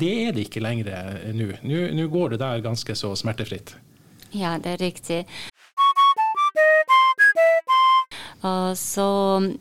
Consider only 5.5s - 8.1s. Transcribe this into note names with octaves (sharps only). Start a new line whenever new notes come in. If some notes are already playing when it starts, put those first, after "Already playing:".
C#6
C#6
A5
D6
D#5
C6
G#6
E5
C6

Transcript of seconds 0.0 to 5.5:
det er det ikke lenger eh, nå. Nå går det der ganske så smertefritt. Ja, det er riktig.